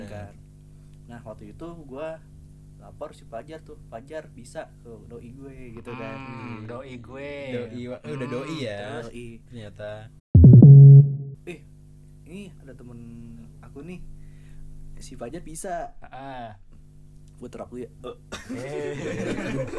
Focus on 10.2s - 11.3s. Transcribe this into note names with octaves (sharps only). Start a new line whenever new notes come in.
E2
B2
A#2
C#3